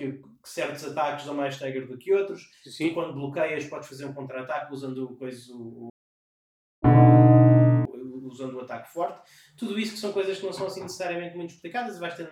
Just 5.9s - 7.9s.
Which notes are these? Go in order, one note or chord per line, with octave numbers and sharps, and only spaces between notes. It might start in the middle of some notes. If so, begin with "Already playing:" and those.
B2 D3 D#4